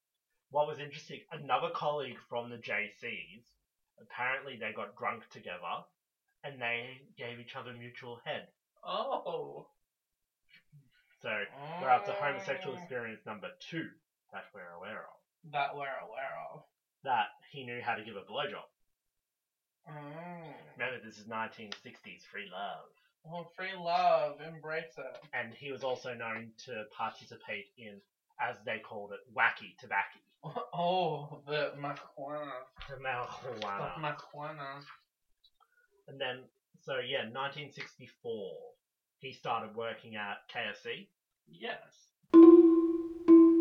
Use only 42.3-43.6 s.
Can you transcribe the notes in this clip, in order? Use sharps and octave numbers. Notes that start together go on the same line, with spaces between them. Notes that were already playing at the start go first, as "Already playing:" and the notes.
E4
F4
E4